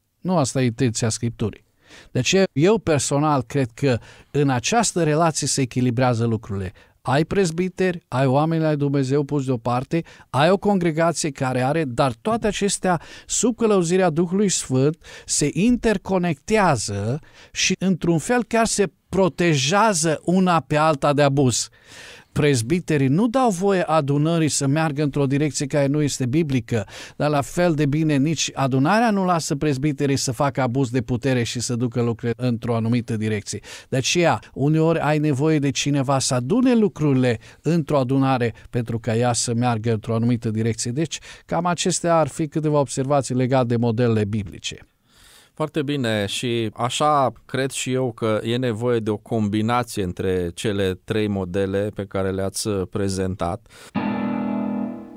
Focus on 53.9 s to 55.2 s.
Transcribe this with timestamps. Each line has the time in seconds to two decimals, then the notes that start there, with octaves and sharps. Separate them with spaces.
53.96 G#3 B3 D4 E4 A#4